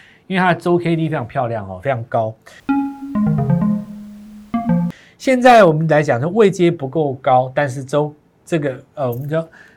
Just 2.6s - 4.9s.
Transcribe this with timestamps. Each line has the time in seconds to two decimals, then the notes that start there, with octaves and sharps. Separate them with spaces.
2.69 C#4
3.15 G#3
3.27 D#3
3.38 C#3
3.50 F3
3.61 G#3
4.54 A#3
4.69 F3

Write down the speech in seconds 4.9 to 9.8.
现在我们来讲说位阶不够高，但是周这个呃，我们叫